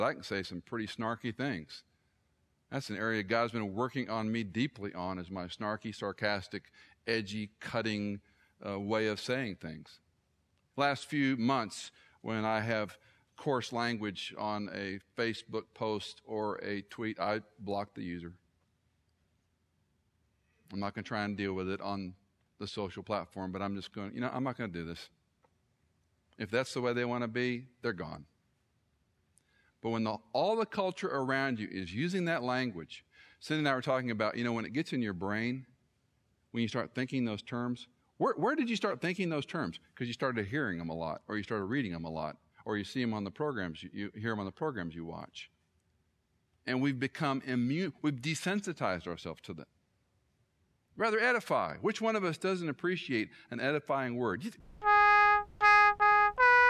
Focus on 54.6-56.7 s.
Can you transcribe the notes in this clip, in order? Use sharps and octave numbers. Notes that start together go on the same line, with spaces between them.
G#4
G#4
G#4
B4